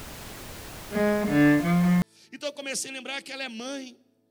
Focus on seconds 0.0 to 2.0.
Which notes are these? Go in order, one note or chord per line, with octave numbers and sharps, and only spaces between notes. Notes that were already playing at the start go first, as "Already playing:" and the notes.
G#3
D3
F3